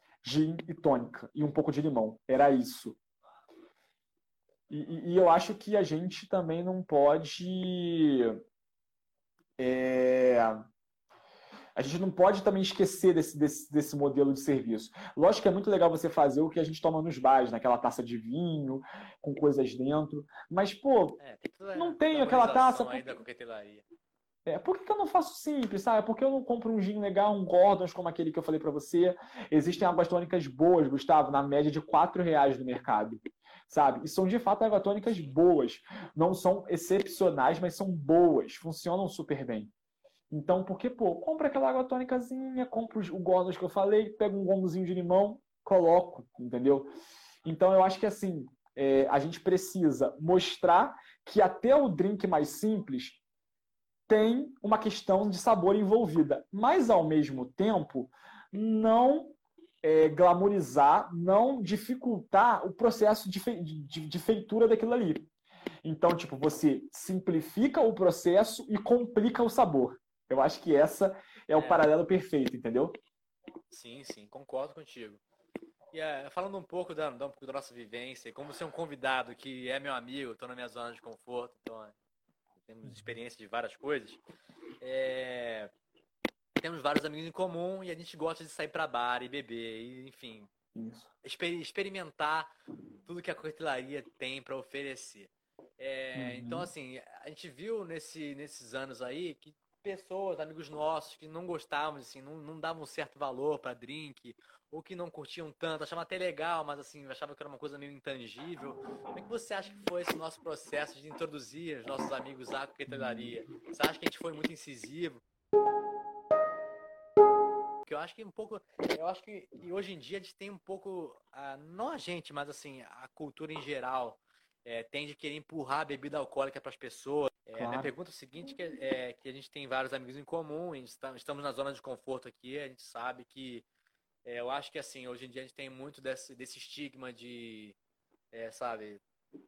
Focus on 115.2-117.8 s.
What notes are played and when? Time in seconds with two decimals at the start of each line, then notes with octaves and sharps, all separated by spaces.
115.53 G#4
115.66 G#5
116.31 D#5
117.17 G#4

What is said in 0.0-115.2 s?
gin e tônica e um pouco de limão. Era isso. E, e eu acho que a gente também não pode. É, a gente não pode também esquecer desse, desse, desse modelo de serviço. Lógico que é muito legal você fazer o que a gente toma nos bares, naquela taça de vinho, com coisas dentro. Mas, pô, é, tem não tem aquela taça. Porque... É, por que, que, eu não faço simples, sabe? Por que eu não compro um gin legal, um Gordons como aquele que eu falei para você? Existem águas tônicas boas, Gustavo, na média de quatro reais no mercado, sabe? E são de fato águas tônicas boas. Não são excepcionais, mas são boas, funcionam super bem. Então, por que, pô, compra aquela água tônicazinha, compra o Gordons que eu falei, pega um gomozinho de limão, coloco, entendeu? Então, eu acho que assim, é, a gente precisa mostrar que até o drink mais simples tem uma questão de sabor envolvida, mas ao mesmo tempo não é, glamorizar, não dificultar o processo de, fe de, de feitura daquilo ali. Então, tipo, você simplifica o processo e complica o sabor. Eu acho que essa é, é. o paralelo perfeito, entendeu? Sim, sim, concordo contigo. E é, falando um pouco da, um pouco da nossa vivência, como ser um convidado que é meu amigo, estou na minha zona de conforto, então é temos experiência de várias coisas. É... Temos vários amigos em comum e a gente gosta de sair para bar e beber, e, enfim, exper experimentar tudo que a coquetelaria tem para oferecer. É... Uhum. Então, assim, a gente viu nesse, nesses anos aí que pessoas, amigos nossos, que não gostavam, assim, não, não davam certo valor para drink, ou que não curtiam tanto, achavam até legal, mas assim, achavam que era uma coisa meio intangível. Como é que você acha que foi esse nosso processo de introduzir os nossos amigos à coquetelaria? Você acha que a gente foi muito incisivo?